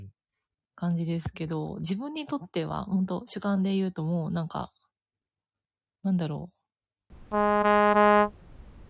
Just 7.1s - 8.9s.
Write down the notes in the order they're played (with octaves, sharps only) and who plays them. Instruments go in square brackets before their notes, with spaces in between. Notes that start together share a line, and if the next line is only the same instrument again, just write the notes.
[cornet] G#3
G#3
G#3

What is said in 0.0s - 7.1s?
感じですけど、自分にとっては本当主観で言うともうなんか、なんだろ